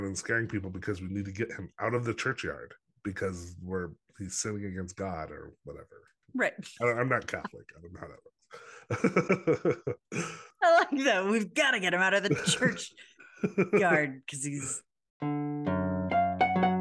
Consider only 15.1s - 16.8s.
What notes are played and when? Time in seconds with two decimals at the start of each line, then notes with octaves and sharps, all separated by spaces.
15.22 D3
15.67 F#2
16.11 F#2 F5
16.41 F#5
16.56 F#3
16.63 F#5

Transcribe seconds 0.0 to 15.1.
and scaring people because we need to get him out of the churchyard because we're he's sinning against God or whatever. Right. I, i'm not Catholic. I don't know how that works. I like that. We've got to get him out of the church yard because he's